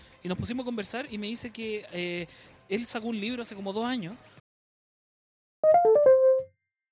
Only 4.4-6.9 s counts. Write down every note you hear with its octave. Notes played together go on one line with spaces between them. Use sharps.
D#5
F5
A4
D5
C5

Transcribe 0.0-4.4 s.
y nos pusimos a conversar y me dice que eh, él sacó un libro hace como dos años,